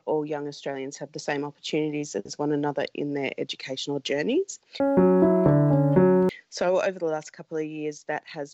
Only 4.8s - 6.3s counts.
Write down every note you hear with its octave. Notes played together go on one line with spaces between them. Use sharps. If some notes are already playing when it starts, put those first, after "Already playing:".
Already playing: C#4
F#3
E4
D3
C#4
F#3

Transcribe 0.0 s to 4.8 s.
all young Australians have the same opportunities as one another in their educational journeys.